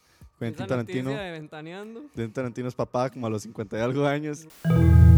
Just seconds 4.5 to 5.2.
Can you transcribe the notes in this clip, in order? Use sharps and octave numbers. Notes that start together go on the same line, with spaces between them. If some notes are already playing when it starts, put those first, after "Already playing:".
E3
B2
E2
A2